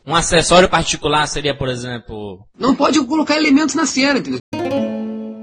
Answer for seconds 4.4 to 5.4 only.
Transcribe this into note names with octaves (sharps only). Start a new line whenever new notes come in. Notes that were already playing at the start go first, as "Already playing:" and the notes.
D#4
F4
C4
C#4
A3